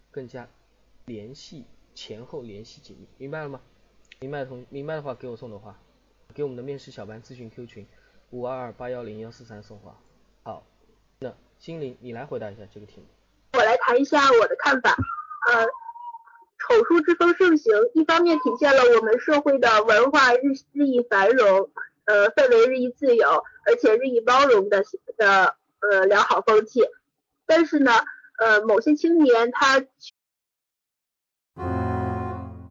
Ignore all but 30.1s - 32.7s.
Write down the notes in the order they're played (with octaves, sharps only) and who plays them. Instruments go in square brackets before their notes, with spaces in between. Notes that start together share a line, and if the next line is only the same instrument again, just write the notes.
[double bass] F2 A2 [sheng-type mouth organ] F4 F#4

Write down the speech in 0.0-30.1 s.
更加联系前后联系紧密，明白了吗？明白的同明白的话给我送的话，给我们的面试小班咨询 Q 群 五二二八幺零幺四三送话。好，那心灵你来回答一下这个题目。我来谈一下我的看法。呃，丑书之风盛行，一方面体现了我们社会的文化日日益繁荣。呃，氛围日益自由，而且日益包容的的呃良好风气，但是呢，呃，某些青年他求